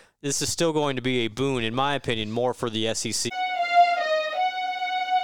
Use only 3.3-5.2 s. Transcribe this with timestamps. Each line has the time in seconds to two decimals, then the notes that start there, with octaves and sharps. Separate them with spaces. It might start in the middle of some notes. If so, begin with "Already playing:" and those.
Already playing: F#5
3.60 F5
3.99 D#5
4.39 F#5